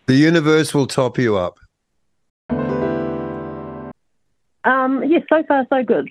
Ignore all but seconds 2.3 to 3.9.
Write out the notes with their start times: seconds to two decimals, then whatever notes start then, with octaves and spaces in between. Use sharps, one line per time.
2.49 E2 D3 A3 B4
2.59 C5
2.69 G4 B4
2.81 E4 G4